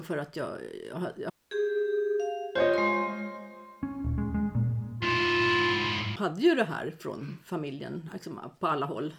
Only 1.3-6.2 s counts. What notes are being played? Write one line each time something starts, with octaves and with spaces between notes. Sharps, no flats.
G4 G#4
F5
F4 C5 C#5 D#5
G#3 C6
C#4
D#1
G#3
G#3
A#2
G#2 E4 F4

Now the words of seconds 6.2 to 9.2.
hade ju det här från familjen liksom, på alla håll.